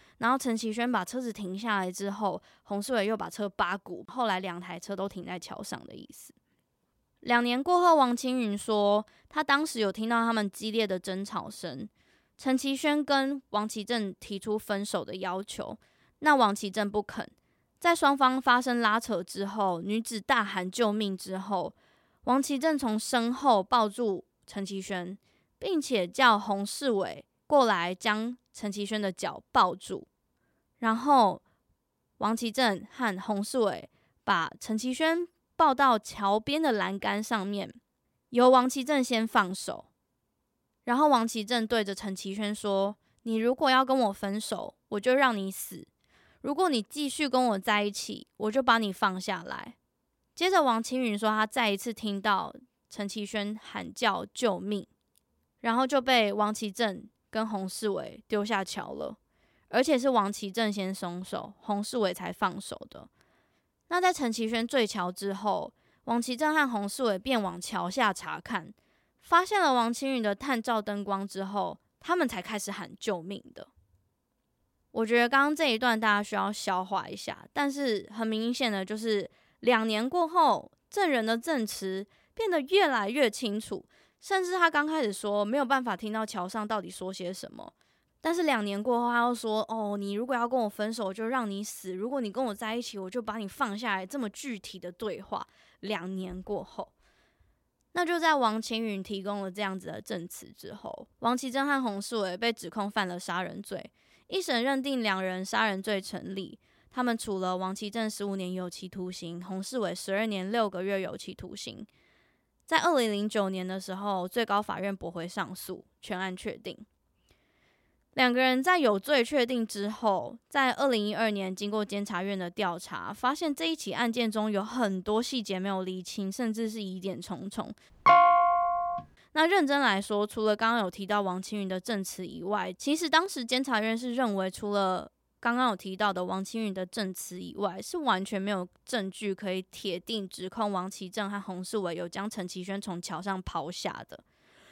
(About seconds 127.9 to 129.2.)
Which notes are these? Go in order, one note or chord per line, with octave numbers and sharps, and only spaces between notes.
F5 C6 C#6